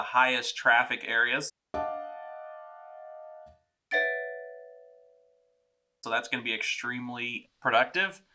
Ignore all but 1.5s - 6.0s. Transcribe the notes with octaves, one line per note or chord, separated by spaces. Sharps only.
D#5 F5 F#5 A5 D6
B4 C#5 E5 F#5 A6 D7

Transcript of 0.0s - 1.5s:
highest traffic areas.